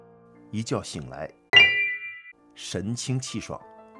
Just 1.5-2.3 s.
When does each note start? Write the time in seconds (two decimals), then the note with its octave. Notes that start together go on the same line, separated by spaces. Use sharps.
1.53 B6
1.56 F7
1.60 D7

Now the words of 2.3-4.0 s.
神清气爽。